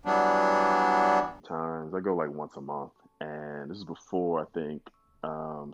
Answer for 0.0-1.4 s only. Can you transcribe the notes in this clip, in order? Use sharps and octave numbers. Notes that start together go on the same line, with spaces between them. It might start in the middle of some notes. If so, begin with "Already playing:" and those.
E3 F#3 G3 B3 D4